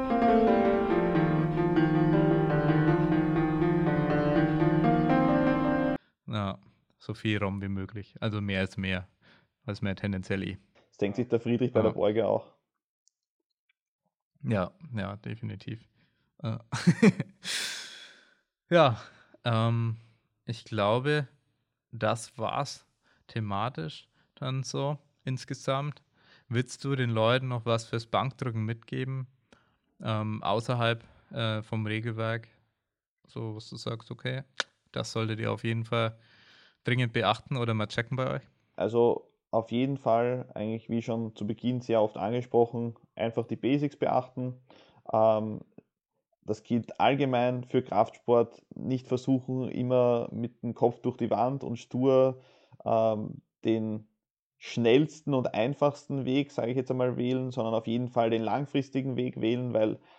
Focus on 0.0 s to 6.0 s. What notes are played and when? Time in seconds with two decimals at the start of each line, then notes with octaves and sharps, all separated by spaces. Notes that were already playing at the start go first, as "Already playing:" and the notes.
Already playing: C4
0.10 A#3
0.22 A#3
0.28 A3
0.47 G3
0.65 G3
0.90 F3
1.15 D#3
1.57 F3
1.76 D#3
1.95 F3
2.13 G3
2.31 D#3
2.50 D3
2.68 D#3
2.88 F3
3.12 D#3
3.36 D#3
3.61 F3
3.86 D3
4.10 D3
4.36 D#3
4.60 F3
4.84 A#3
5.09 C4
5.28 D4
5.47 C4
5.64 D4